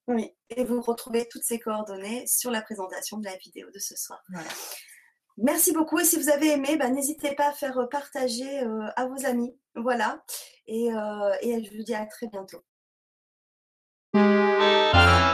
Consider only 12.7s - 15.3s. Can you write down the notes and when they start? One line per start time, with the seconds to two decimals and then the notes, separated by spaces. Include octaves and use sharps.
14.14 G#3 G4
14.60 D#4 A4
14.93 F2 C4 D4 F5 G5 C6 F6
15.06 E3 C#4 E6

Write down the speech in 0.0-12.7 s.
Oui, et vous retrouvez toutes ces coordonnées sur la présentation de la vidéo de ce soir. Voilà. Merci beaucoup et si vous avez aimé, bah, n'hésitez pas à faire partager euh, à vos amis. Voilà. Et, et, je vous dis à très bientôt.